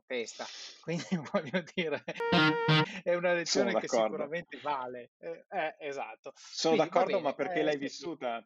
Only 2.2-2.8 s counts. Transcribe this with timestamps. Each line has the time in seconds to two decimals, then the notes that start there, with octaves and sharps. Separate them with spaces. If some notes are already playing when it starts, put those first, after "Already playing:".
Already playing: A#4
2.33 F3
2.38 D#3
2.69 D#3